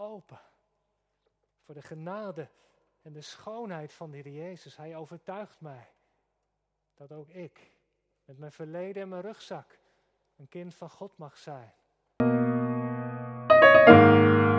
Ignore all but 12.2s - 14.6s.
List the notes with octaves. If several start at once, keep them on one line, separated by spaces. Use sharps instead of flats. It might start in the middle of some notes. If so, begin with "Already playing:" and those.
Already playing: B2 A#3 D#5
D#5
C#5
D#5
G#2 D#3 A#3 F5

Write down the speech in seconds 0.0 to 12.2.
open. Voor de genade en de schoonheid van de Jezus. Hij overtuigt mij dat ook ik met mijn verleden en mijn rugzak een kind van God mag zijn.